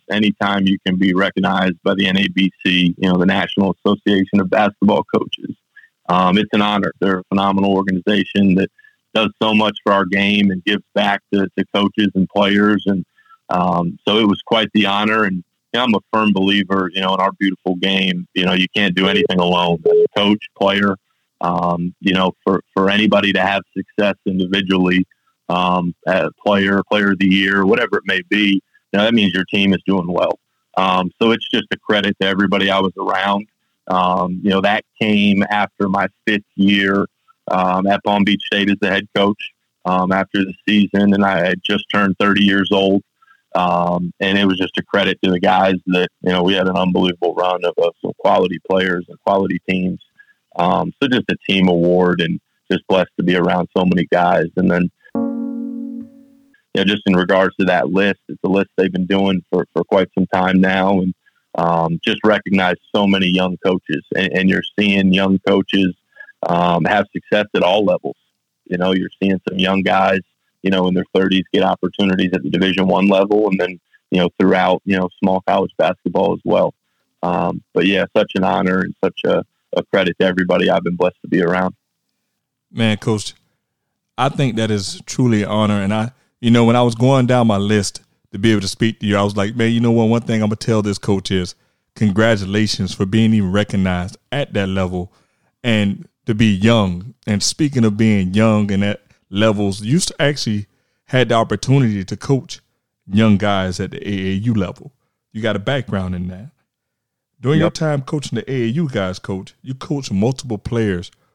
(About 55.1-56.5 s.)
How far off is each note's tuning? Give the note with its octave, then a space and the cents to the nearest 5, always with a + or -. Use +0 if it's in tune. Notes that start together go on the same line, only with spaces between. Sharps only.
A#3 +0 C#4 +0